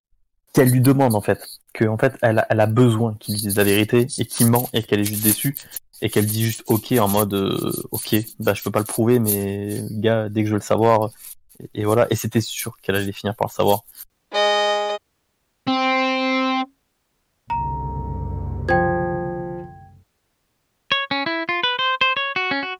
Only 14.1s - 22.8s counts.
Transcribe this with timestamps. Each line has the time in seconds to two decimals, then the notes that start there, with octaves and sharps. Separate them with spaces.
14.32 G#3 D#5
15.68 C4
17.50 F#1 C2 D3 A#5
18.69 F3 G5 G#6
20.92 C#5
21.11 C#4
21.26 E4
21.49 F4
21.63 B4
21.79 C5
22.01 C5
22.17 C#5
22.36 F#4
22.51 C#4
22.63 F#4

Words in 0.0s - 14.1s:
qu'elle lui demande en fait, que en fait elle a, besoin qu'il lui dise la vérité et qu'il ment et qu'elle est juste déçue et qu'elle dit juste ok en mode euh, ok bah je peux pas le prouver mais gars dès que je veux le savoir et voilà et c'était sûr qu'elle allait finir par le savoir